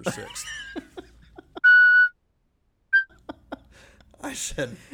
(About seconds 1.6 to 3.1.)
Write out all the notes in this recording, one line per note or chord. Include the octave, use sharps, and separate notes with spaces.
F#6
G6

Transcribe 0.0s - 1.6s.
or sixth.